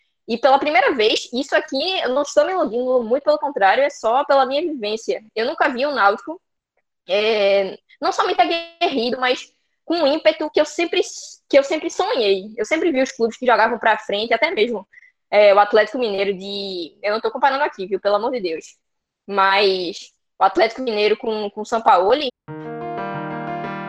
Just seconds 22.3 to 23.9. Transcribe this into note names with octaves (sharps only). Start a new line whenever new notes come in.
D#3
A#3
F4
G3
D#3
A#3
F4
G3